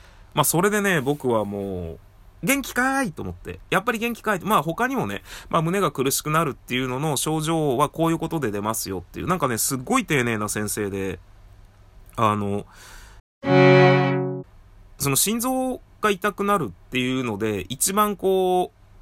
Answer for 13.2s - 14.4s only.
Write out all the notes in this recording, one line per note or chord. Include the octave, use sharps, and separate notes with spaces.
C#3 F#3 C#4 F#4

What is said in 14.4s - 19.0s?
その心臓が痛くなるっていうので、一番こう、